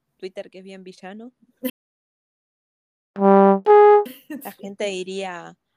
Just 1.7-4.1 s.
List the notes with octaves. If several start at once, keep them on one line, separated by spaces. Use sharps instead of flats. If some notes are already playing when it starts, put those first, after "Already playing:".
G3
G#4